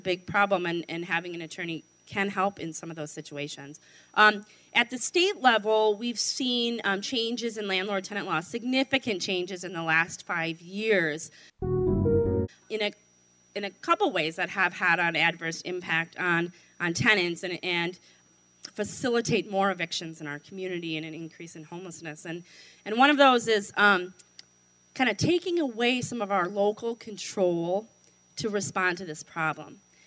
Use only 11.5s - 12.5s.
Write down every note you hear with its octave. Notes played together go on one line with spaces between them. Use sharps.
E1 F#4
F#1 G2 E4
A#4
F#2 A2 F#3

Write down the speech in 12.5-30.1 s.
in a, in a couple ways that have had an adverse impact on, on tenants and, and facilitate more evictions in our community and an increase in homelessness. And, and one of those is um, kind of taking away some of our local control to respond to this problem.